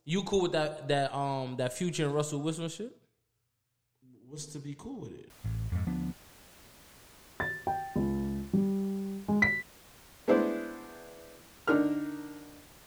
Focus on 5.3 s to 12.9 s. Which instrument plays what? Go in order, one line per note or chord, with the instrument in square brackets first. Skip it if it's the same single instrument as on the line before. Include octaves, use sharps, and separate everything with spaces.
[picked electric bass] A1
F2 G#2
D2 F3 B3 D4
[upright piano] A6
G5
C#2
G3
G#3
B6
[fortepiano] G#3 B3 D4 E4 C5 D5
D3 D4 D#4 A#4 F6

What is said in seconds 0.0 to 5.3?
you cool with that that um that future and Russell Wilson shit? What's to be cool with it?